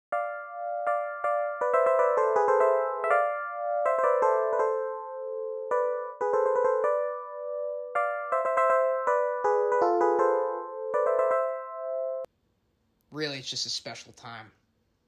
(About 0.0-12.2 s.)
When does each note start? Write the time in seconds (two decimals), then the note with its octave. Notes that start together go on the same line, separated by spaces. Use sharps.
0.12 D5 F5
0.87 D5 F5
1.24 D5 F5
1.61 B4 D5
1.74 C5 E5
1.86 C5 E5
1.99 B4 D5
2.17 A4 C5
2.36 G#4 B4
2.48 A4 C5
2.60 C5 E5
3.04 E5
3.11 D5 F5
3.86 C5 E5
3.99 C5
4.04 B4 D5
4.22 A4 C5
4.53 B4
4.59 A4 C5
5.71 B4 D5
6.21 G#4 B4
6.33 A4 C5
6.46 C5
6.56 B4
6.64 A4 C5
6.84 B4 D5
7.95 D5 F5
8.32 C5 E5
8.45 C5 E5
8.57 C5 E5
8.70 C5 E5
9.07 B4 D5
9.44 G#4 B4
9.72 B4
9.82 F4 A4
10.01 G#4 B4
10.19 A4 C5
10.94 B4 D5
11.06 C5 E5
11.19 C5 E5
11.31 C5 E5